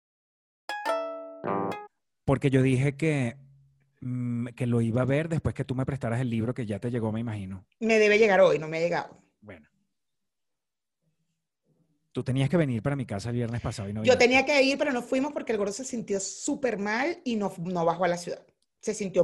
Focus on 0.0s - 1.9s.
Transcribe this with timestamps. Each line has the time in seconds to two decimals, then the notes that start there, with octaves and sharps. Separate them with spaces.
0.69 G#5
0.85 D4 A#4 E5
1.44 A#1 G2
1.72 G#4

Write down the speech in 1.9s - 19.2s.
Porque yo dije que, mm, que lo iba a ver después que tú me prestaras el libro que ya te llegó, me imagino. Me debe llegar hoy, no me ha llegado. Bueno. Tú tenías que venir para mi casa el viernes pasado y no Yo viniste. tenía que ir, pero no fuimos porque el gordo se sintió súper mal y no, no bajó a la ciudad. Se sintió